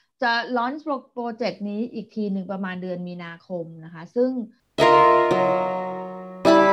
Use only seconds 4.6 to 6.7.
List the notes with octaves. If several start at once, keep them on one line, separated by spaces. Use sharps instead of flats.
F4 A#4 D#5 E5
F#3
G3 E4 A5 B5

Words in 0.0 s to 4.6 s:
จะ launch โปรเจกต์นี้อีกทีหนึ่งประมาณเดือนมีนาคมนะคะ ซึ่ง